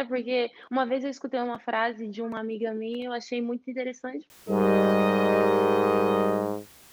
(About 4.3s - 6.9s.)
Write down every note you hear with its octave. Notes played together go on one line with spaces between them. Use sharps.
G#2 G3 A#4 D#5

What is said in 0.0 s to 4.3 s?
Porque uma vez eu escutei uma frase de uma amiga minha, eu achei muito interessante,